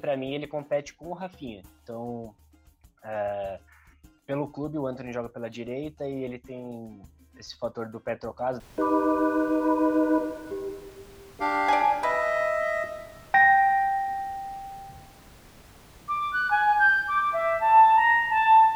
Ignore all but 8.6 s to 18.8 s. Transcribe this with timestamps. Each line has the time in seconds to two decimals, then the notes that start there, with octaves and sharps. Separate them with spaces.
8.78 D#4 G4 B4 B5 D6
10.51 G4
11.40 D4 G4 F5
11.68 D5 G#5
12.03 B4 D#5 E5
13.34 G5 A#6
16.08 D6
16.33 F#6
16.50 G#5
16.79 G6
17.08 D6
17.33 E5
17.60 A5
17.96 A#5
18.30 A5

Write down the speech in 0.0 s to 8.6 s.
para mim ele compete com o Rafinha. Então, é, pelo clube o Anthony joga pela direita e ele tem esse fator do pé trocado,